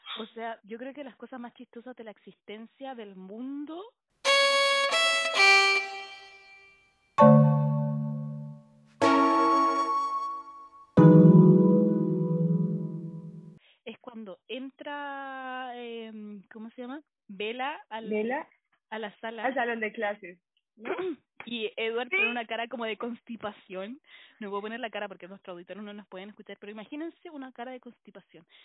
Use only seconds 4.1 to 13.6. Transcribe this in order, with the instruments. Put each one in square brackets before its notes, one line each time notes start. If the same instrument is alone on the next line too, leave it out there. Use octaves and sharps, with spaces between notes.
[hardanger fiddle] C#5
E5
G4
[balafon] D3 A3 C5 D5 A5 C#6
[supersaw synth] C#4 A#4 [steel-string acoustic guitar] E4 A5 [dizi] C#6
[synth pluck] D#3 E3 F#3 G#3 B4